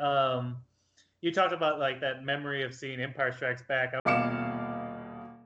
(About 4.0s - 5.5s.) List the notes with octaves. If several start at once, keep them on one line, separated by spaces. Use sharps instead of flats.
D#1 B2 F5 D6 C#7 E7